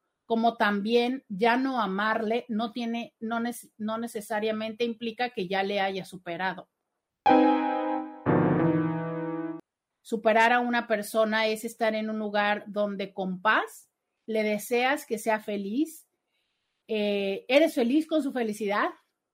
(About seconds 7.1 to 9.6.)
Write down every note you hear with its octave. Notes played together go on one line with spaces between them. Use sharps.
C4 D#4 B4 G5 G#5
G#1 B2 D3 D#3 F3
E3 D#4